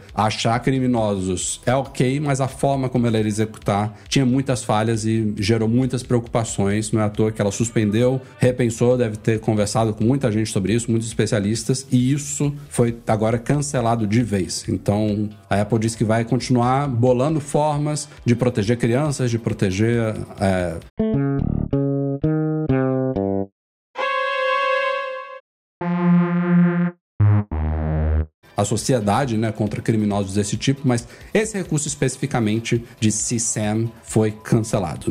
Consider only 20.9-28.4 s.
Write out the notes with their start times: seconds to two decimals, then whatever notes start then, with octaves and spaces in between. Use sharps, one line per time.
20.99 A3
21.14 C#3
21.39 D1
21.73 C#3
22.24 D#3
22.69 C3
23.16 G2
23.96 C5 C#5
25.81 F3
27.20 G#2
27.51 D#2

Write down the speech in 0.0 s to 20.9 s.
achar criminosos é ok, mas a forma como ela ia executar tinha muitas falhas e gerou muitas preocupações. Não é à toa que ela suspendeu, repensou, deve ter conversado com muita gente sobre isso, muitos especialistas, e isso foi agora cancelado de vez. Então a Apple disse que vai continuar bolando formas de proteger crianças, de proteger é,